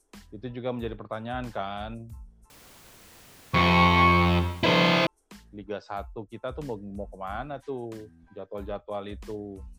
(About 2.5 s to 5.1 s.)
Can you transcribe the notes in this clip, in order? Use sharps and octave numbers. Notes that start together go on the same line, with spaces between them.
F2 C3 C#6
B2 D3 F3 E4 C5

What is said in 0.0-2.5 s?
Itu juga menjadi pertanyaan kan.